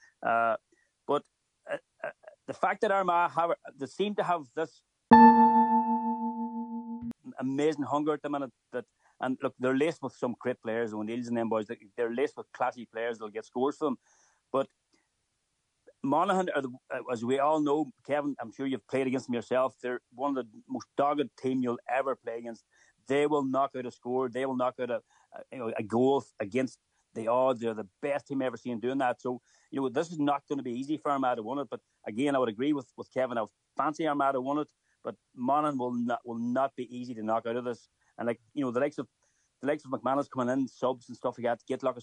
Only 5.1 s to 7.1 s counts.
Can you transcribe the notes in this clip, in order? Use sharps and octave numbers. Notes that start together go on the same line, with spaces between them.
A#3 A5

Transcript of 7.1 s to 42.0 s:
amazing hunger at the minute that. And look, they're laced with some great players, O'Neill's and them boys. They're laced with classy players they'll get scores them. But Monaghan, are as we all know, Kevin, I'm sure you've played against them yourself. They're one of the most dogged team you'll ever play against. They will knock out a score. They will knock out a, a, you know, a goal against the odds. They're the best team I've ever seen doing that. So, you know, this is not going to be easy for Armagh to win it. But again, I would agree with, with Kevin. I fancy Armagh to win it, but Monaghan will not will not be easy to knock out of this. And like you know, the likes of the likes of McManus coming in, subs and stuff like that, get a lot of